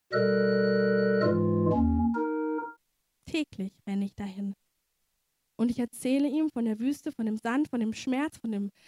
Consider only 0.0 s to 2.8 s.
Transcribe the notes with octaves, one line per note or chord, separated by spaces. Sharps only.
B2 G3 A4 A#4 D#5 F#6
G#2 E3 G#3 F4
D#2 C#4
D#4 A#4